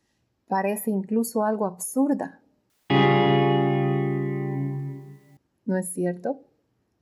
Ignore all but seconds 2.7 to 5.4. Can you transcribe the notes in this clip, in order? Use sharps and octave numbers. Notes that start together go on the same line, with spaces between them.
C#3 G3 F4 G#4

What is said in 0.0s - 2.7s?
Parece incluso algo absurda,